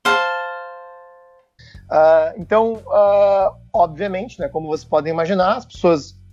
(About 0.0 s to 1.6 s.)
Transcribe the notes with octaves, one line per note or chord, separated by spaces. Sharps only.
C5 F5 A5